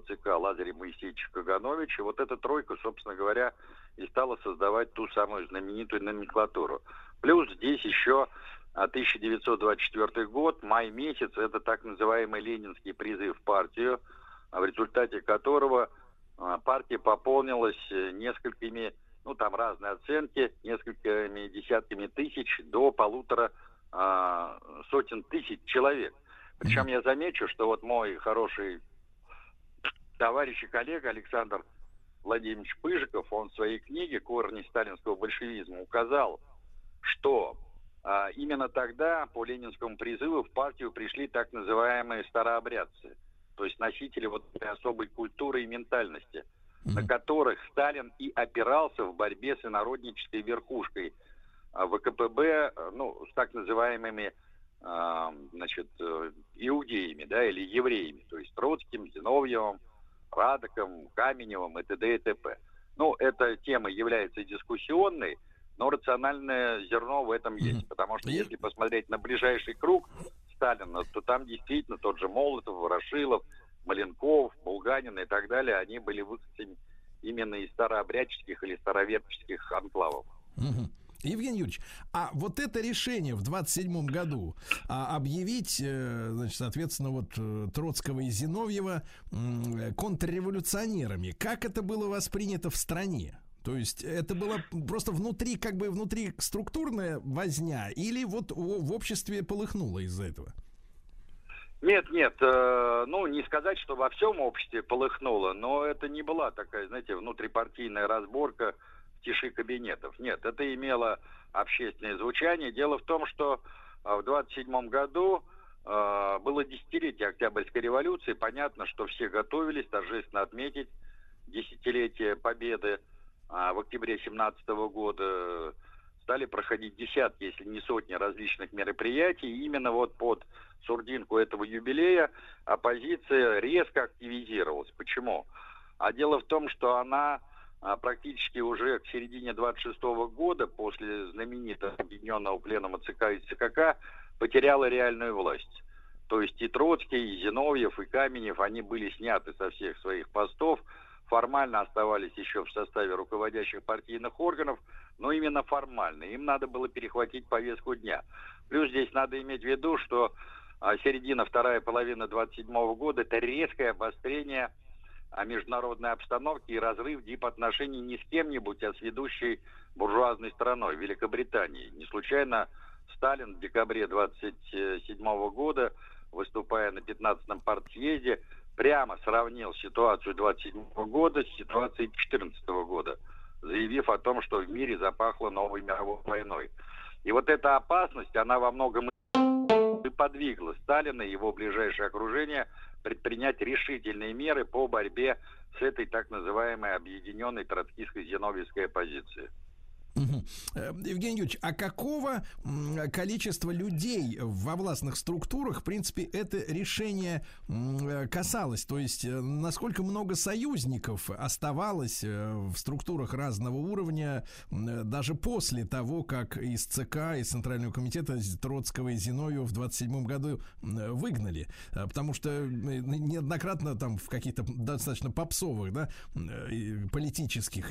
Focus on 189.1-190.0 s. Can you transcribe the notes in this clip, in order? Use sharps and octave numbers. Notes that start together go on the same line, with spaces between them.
C4
A3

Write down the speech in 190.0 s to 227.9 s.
и подвигла Сталина и его ближайшее окружение предпринять решительные меры по борьбе с этой так называемой объединенной троцкистской зиновьевской оппозицией. Э, Евгений Юрьевич, а какого количества людей во властных структурах, в принципе, это решение э, касалось? То есть, э, насколько много союзников оставалось в структурах разного уровня даже после того, как из ЦК, из Центрального комитета Троцкого и Зиновьева в 27 году выгнали? Потому что неоднократно там в каких-то достаточно попсовых, да, политических